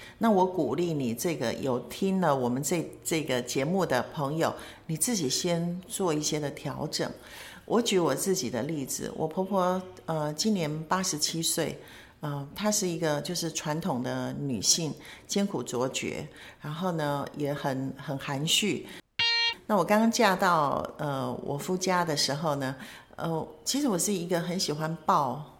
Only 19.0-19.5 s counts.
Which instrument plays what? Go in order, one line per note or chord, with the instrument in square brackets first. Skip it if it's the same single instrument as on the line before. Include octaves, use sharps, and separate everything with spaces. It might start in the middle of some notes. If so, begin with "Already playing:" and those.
[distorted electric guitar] A#4